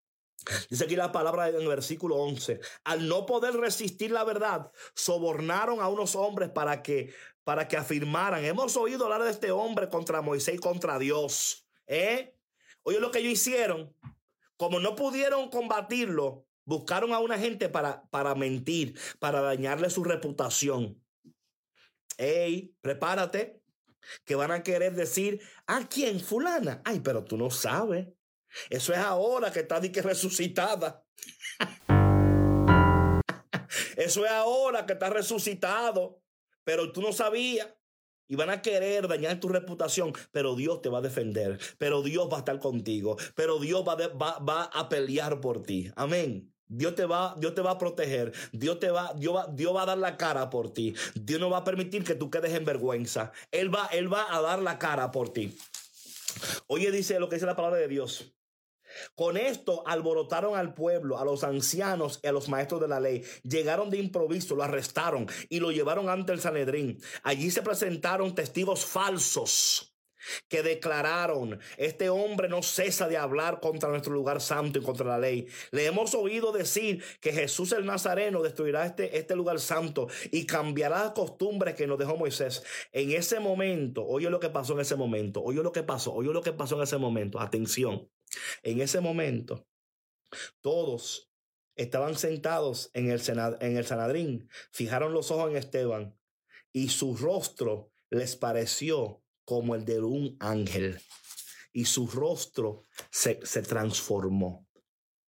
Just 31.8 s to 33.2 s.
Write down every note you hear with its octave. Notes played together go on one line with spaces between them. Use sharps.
G1
F1 B5 F6